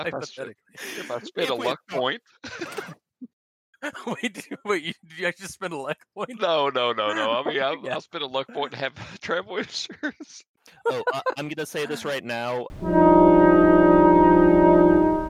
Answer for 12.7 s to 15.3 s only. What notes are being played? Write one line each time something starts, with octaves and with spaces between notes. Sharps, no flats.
F3 G3 D4 D#4